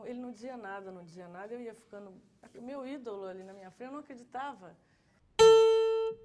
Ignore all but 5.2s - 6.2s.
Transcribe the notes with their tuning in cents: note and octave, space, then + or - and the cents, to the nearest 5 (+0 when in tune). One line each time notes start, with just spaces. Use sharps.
A4 +25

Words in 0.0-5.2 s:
ele não dizia nada, não dizia nada, eu ia ficando. Meu ídolo ali na minha frente, eu não acreditava.